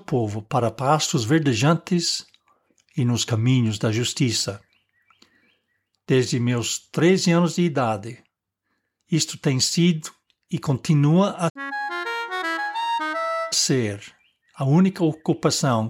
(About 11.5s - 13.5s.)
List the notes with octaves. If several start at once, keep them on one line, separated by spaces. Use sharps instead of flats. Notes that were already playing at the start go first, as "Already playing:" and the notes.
C#4
G#5
F4
A#4
F#4
E4
G#5
A#5
D#4
E5